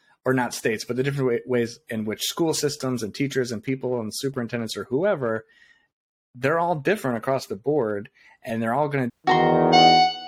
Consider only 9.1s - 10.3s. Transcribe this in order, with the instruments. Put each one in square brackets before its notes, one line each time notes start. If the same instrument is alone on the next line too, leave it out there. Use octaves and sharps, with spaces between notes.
[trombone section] E2 D#3 [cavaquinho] F#4 A#5 C6
[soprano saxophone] F#5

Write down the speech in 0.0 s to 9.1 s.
or not states but the different way, ways in which school systems and teachers and people and superintendents or whoever they're all different across the board and they're all going